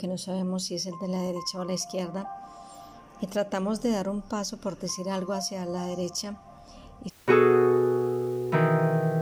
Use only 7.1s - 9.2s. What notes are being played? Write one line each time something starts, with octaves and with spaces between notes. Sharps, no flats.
B2 F#4 G#4 A4
D#3 E3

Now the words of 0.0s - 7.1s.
que no sabemos si es el de la derecha o la izquierda y tratamos de dar un paso por decir algo hacia la derecha y